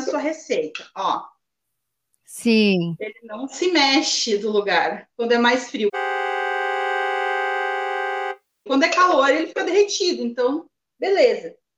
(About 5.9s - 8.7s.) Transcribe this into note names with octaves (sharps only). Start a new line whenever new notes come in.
G4 G#4 C5 F#5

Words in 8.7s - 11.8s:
Quando é calor, ele fica derretido. Então, beleza.